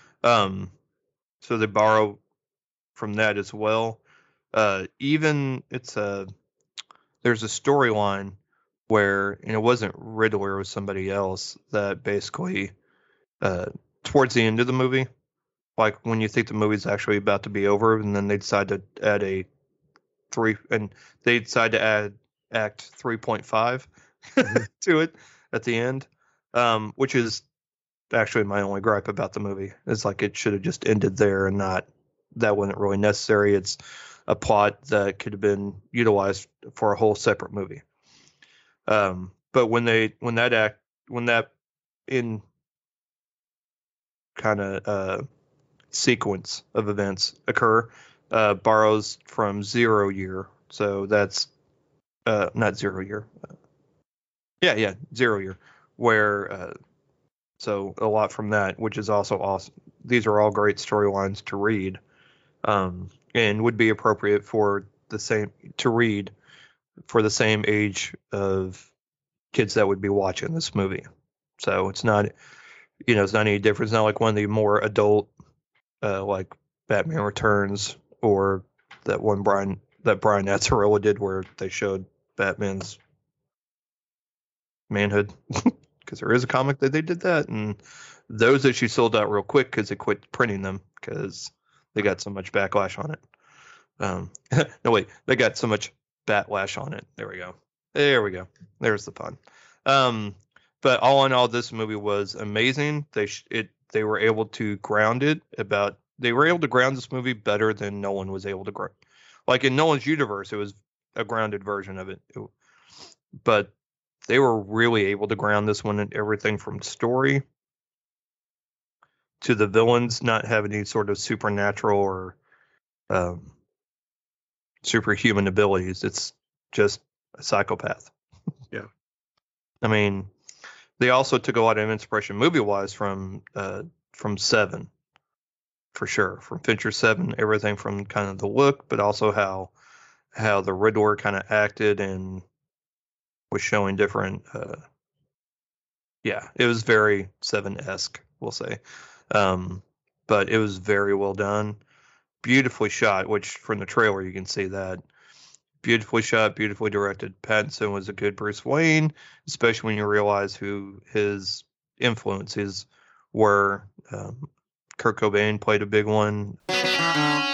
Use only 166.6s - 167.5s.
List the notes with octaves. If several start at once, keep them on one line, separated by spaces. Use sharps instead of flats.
F#3 B3
F#3 B3
C#4
E3
D3